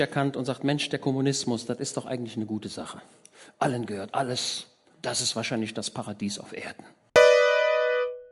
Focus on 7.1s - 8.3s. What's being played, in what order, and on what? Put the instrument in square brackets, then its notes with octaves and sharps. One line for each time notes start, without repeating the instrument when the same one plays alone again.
[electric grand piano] B4 D5 D#5